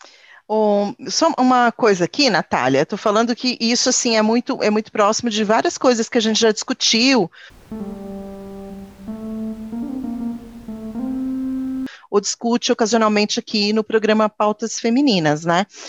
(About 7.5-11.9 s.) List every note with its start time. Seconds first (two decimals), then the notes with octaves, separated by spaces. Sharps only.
7.71 A3
7.80 G3
9.08 A3
9.72 A#3
9.82 D4
9.89 C4
10.04 A#3
10.20 A#3
10.68 A3
10.95 A#3
10.99 C4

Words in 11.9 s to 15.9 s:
ou discute ocasionalmente aqui no programa Pautas Femininas, né?